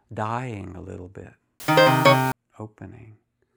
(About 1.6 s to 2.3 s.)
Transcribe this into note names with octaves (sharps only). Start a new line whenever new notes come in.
D#3
C5
C3
C3 C#5